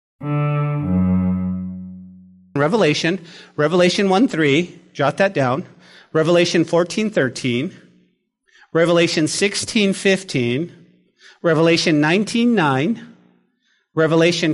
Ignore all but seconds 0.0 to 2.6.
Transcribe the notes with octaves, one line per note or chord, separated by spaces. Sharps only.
D3
F#2